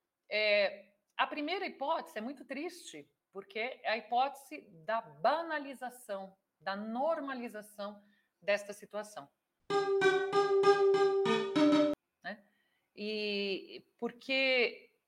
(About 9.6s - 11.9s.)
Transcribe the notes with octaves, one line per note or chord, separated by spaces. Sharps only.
G4
F#4
G4
G4
G4
A3
D4
D4